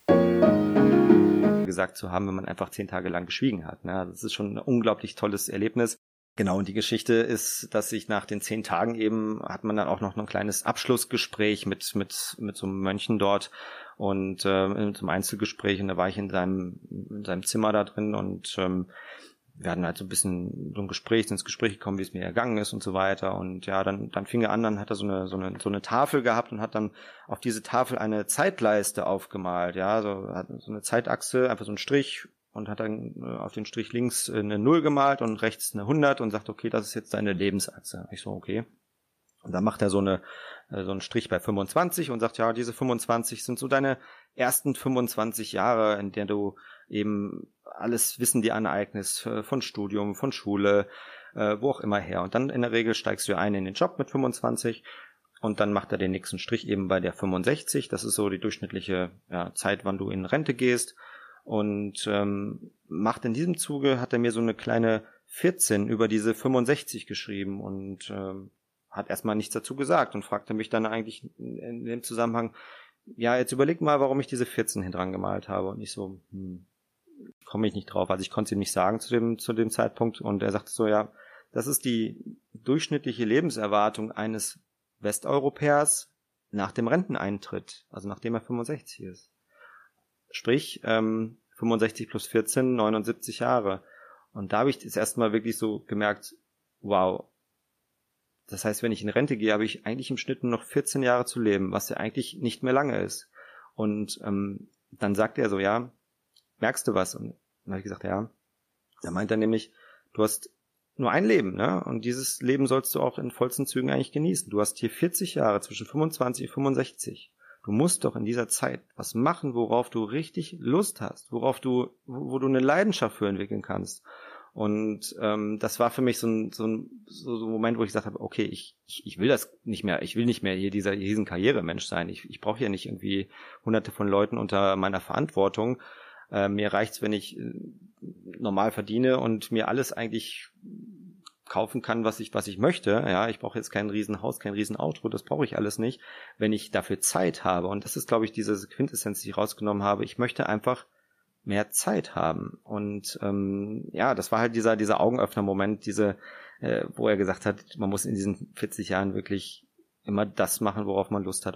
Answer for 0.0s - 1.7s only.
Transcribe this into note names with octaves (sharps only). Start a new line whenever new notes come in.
F2 F3 A#3 C#5
G#2 D#3 G#3 D#5
D#2 C#3 G#3 D#4
F4
G#2 F3 G#3
D#3 G#3 D#4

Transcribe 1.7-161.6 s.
gesagt zu haben, wenn man einfach zehn Tage lang geschwiegen hat. Ne? Das ist schon ein unglaublich tolles Erlebnis. Genau, und die Geschichte ist, dass sich nach den zehn Tagen eben hat man dann auch noch ein kleines Abschlussgespräch mit mit mit so einem Mönchen dort und äh, zum Einzelgespräch und da war ich in seinem in seinem Zimmer da drin und ähm, wir hatten halt so ein bisschen so ein Gespräch, ins Gespräch gekommen, wie es mir ergangen ist und so weiter. Und ja, dann, dann fing er an, dann hat er so eine, so eine, so eine Tafel gehabt und hat dann auf diese Tafel eine Zeitleiste aufgemalt, ja, so, hat so eine Zeitachse, einfach so ein Strich, und hat dann äh, auf den Strich links eine 0 gemalt und rechts eine 100 und sagt, okay, das ist jetzt deine Lebensachse. Ich so, okay. Und dann macht er so eine äh, so einen Strich bei 25 und sagt, ja, diese 25 sind so deine ersten 25 Jahre, in der du eben alles Wissen dir aneignest, äh, von Studium, von Schule, äh, wo auch immer her. Und dann in der Regel steigst du ein in den Job mit 25 und dann macht er den nächsten Strich eben bei der 65. Das ist so die durchschnittliche ja, Zeit, wann du in Rente gehst. Und ähm, macht in diesem Zuge, hat er mir so eine kleine 14 über diese 65 geschrieben und ähm, hat erstmal nichts dazu gesagt und fragte mich dann eigentlich in dem Zusammenhang, ja, jetzt überleg mal, warum ich diese 14 dran gemalt habe. Und ich so, hm, komme ich nicht drauf. Also ich konnte es ihm nicht sagen zu dem, zu dem Zeitpunkt. Und er sagte so, ja, das ist die durchschnittliche Lebenserwartung eines Westeuropäers nach dem Renteneintritt, also nachdem er 65 ist. Sprich, ähm, 65 plus 14, 79 Jahre. Und da habe ich das erstmal wirklich so gemerkt, wow. Das heißt, wenn ich in Rente gehe, habe ich eigentlich im Schnitt nur noch 14 Jahre zu leben, was ja eigentlich nicht mehr lange ist. Und ähm, dann sagt er so, ja, merkst du was? Und dann habe ich gesagt, ja. Da meint er nämlich, du hast nur ein Leben, ne? Und dieses Leben sollst du auch in vollsten Zügen eigentlich genießen. Du hast hier 40 Jahre zwischen 25 und 65. Du musst doch in dieser Zeit was machen, worauf du richtig Lust hast, worauf du, wo, du eine Leidenschaft für entwickeln kannst. Und ähm, das war für mich so ein, so ein, so ein Moment, wo ich gesagt habe, okay, ich, ich, ich will das nicht mehr, ich will nicht mehr hier dieser riesen Karrieremensch sein. Ich, ich brauche ja nicht irgendwie hunderte von Leuten unter meiner Verantwortung. Äh, mir reicht's, wenn ich äh, normal verdiene und mir alles eigentlich kaufen kann, was ich, was ich möchte. Ja, ich brauche jetzt kein Riesenhaus, kein Riesenauto, das brauche ich alles nicht, wenn ich dafür Zeit habe. Und das ist, glaube ich, diese Quintessenz, die ich rausgenommen habe. Ich möchte einfach mehr Zeit haben. Und ähm, ja, das war halt dieser, dieser Augenöffner-Moment, diese, äh, wo er gesagt hat, man muss in diesen 40 Jahren wirklich immer das machen, worauf man Lust hat.